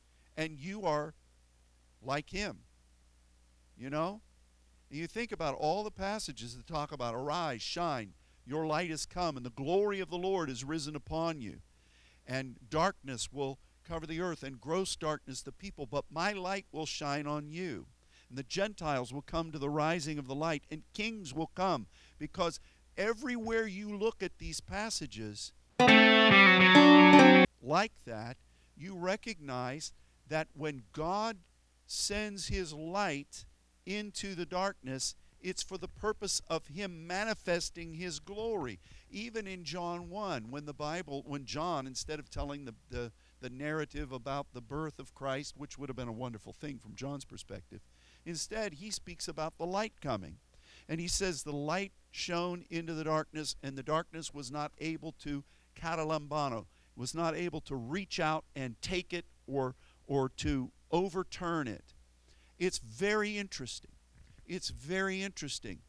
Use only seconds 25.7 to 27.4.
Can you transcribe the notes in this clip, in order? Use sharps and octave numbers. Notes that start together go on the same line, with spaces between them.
B3
A3 C4
G3
F#3
F#3
D4
D4
C4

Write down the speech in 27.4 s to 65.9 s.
like that, you recognize that when God sends his light into the darkness, it's for the purpose of him manifesting his glory. Even in John 1, when the Bible, when John, instead of telling the, the, the narrative about the birth of Christ, which would have been a wonderful thing from John's perspective, instead he speaks about the light coming. And he says, The light shone into the darkness, and the darkness was not able to katalambano, was not able to reach out and take it or, or to overturn it. It's very interesting. It's very interesting.